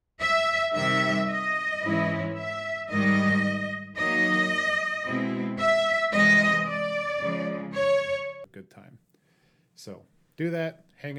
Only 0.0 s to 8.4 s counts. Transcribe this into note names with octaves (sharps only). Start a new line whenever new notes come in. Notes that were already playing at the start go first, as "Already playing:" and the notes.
E5
C3 D#3 G3 E5
D#5
G#2 E3 G#3 C#4 E4
E5
G#2 D#3 G3 D#5
D#3 F#3 A#3 D#4 D#5
B2 G#3 C4 E4
E5
C3 E3 G#3 D#5
D5
C#3 F3 G#3
C#5